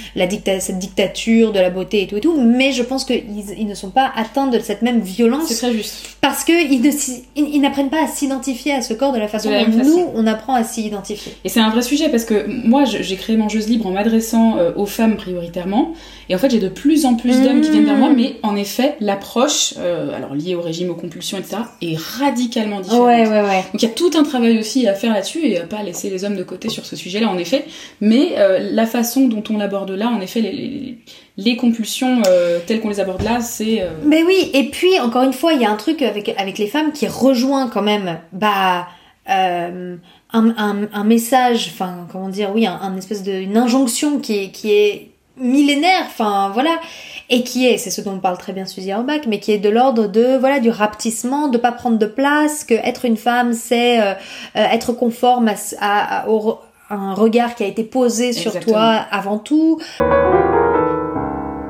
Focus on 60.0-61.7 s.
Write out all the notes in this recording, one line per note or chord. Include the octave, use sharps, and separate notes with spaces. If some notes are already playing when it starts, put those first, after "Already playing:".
Already playing: D#2 E3 B4 C#5
B4 C#5
F#4
E3 F4 G4
G#4 A#4
A#4
D#3 A4 B4
C#2